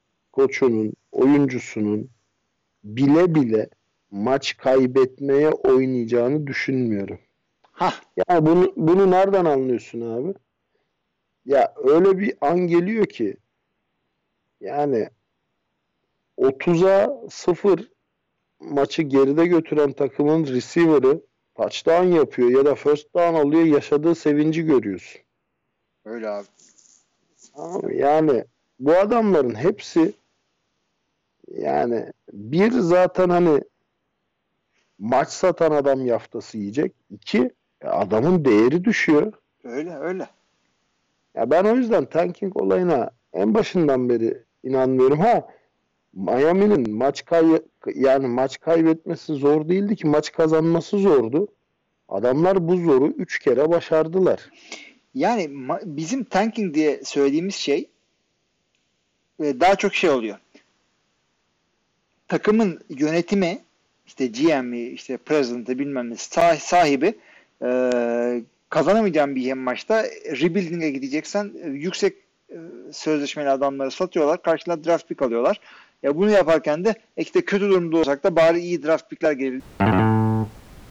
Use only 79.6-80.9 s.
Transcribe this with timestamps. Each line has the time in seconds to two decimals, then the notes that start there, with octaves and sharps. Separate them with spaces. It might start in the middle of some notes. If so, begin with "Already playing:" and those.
79.80 G2
79.86 A2
79.92 F#2
79.98 A2